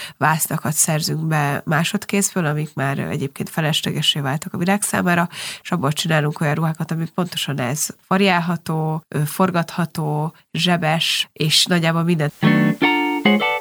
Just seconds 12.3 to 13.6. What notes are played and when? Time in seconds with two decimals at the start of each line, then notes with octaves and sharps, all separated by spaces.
12.43 D#3 F#3 A3 B3 D4
12.82 D4 F4 A4 F#5 G5 A#5
13.25 G#3 F4 G#4 C5 C#5 F#5
13.40 A4 B4 D5 F#5 A5